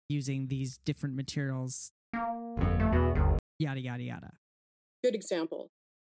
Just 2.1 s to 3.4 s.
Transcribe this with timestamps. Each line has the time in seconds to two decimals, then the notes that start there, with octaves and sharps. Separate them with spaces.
2.13 A#3
2.57 G1 F2
2.80 A3
2.93 E2 B2
3.15 G1 D#2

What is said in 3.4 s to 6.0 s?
yada, yada, yada. Good example.